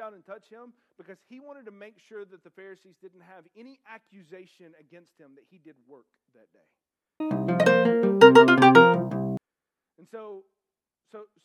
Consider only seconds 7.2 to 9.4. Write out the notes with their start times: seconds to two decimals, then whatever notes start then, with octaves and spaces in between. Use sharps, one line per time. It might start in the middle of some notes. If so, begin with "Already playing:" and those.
Already playing: D#4
7.31 C2
7.48 F3
7.60 D#5
7.66 A#3 C5
7.85 A#3
8.03 G3
8.21 C3 A#4
8.35 A#4
8.39 C3
8.48 F4
8.58 C3 G4
8.75 F3 A#4
8.94 C2
9.11 C2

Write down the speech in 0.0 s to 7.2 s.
out and touch him because he wanted to make sure that the Pharisees didn't have any accusation against him that he did work that day.